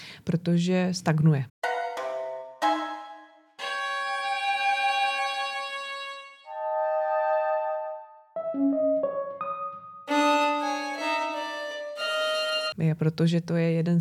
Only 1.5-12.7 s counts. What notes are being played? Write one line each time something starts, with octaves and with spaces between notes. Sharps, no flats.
B4 F5 F#5 A#5
C3
D#4 E5 G#5 C6
C#5 G5
D#5 G5 A5
E5
C#4
D#5
C#5
D#6
D4 D#6
C#5 G#5
D#4 E5
D5
D#5 F6